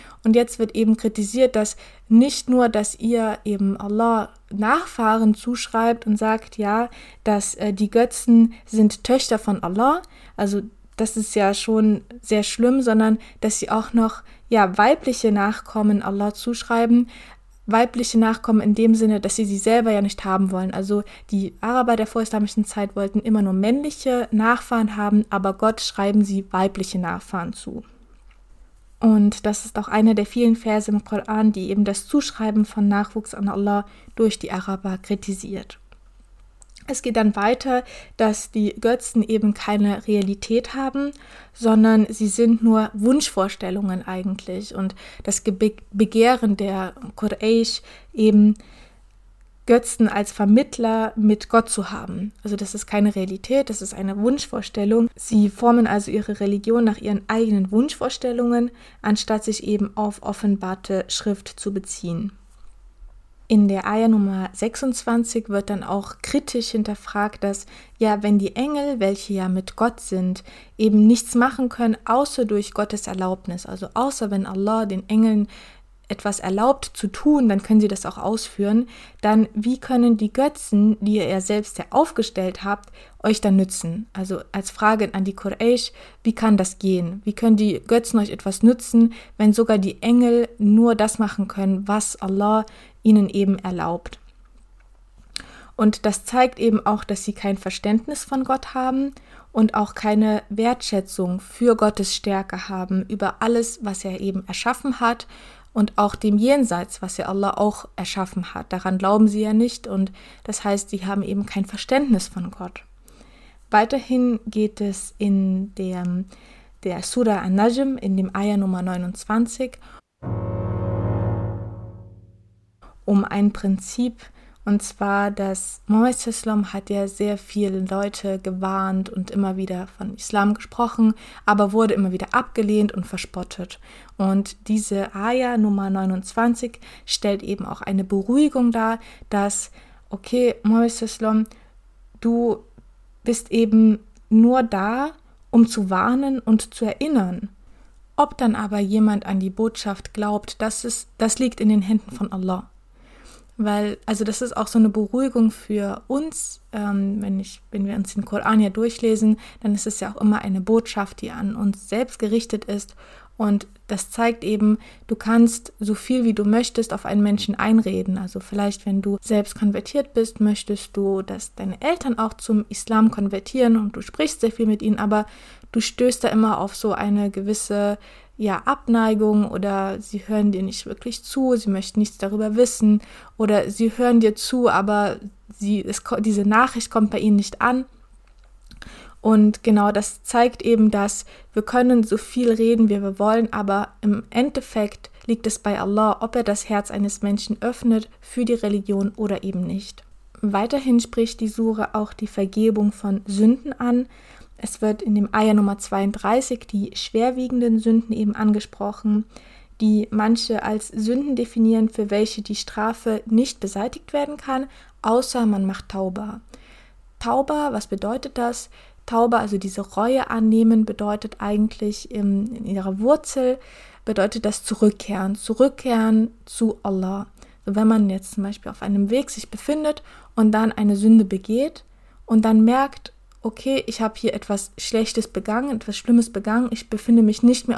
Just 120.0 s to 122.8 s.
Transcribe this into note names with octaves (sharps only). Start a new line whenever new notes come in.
A1 F#2